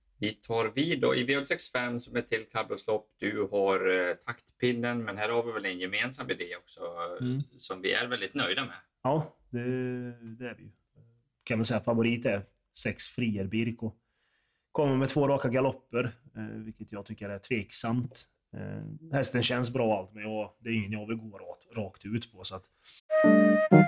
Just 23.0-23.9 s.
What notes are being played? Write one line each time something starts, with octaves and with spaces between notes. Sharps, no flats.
D#5
G3 A3 D4
D#3 F#3 G3 F5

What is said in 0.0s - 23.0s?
Vi tar vid då i V865 som är till kallblodslopp. Du har eh, taktpinnen, men här har vi väl en gemensam idé också mm. som vi är väldigt nöjda med. Ja, det, det är vi ju. Kan man säga favorit är sex frier Birko. Kommer med två raka galopper, eh, vilket jag tycker är tveksamt. Eh, hästen känns bra allt, men jag, det är ingen jag vill gå rakt, rakt ut på. Så att,